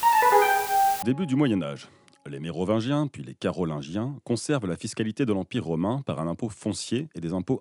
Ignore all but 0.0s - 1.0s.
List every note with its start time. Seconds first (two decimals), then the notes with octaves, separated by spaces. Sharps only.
0.03 A#5
0.13 A5
0.22 B4
0.32 G#4
0.42 G5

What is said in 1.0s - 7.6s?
début du Moyen Âge, les Mérovingiens puis les Carolingiens conservent la fiscalité de l'Empire romain par un impôt foncier et des impôts